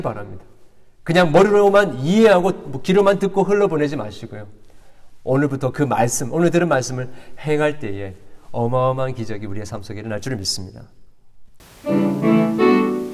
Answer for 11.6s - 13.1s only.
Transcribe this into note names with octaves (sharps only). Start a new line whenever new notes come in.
C#3 E3 G3 D4
E3 A3 E4
G3 B3 D4 F#4 A4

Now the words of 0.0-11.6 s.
바랍니다. 그냥 머리로만 이해하고 뭐 귀로만 듣고 흘러보내지 마시고요. 오늘부터 그 말씀, 오늘 들은 말씀을 행할 때에 어마어마한 기적이 우리의 삶 속에 일어날 줄 믿습니다.